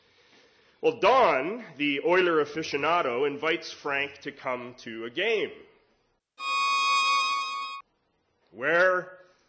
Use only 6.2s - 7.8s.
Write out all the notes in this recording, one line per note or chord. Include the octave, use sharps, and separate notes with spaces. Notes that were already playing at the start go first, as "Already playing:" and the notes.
C#6 D#6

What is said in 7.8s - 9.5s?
where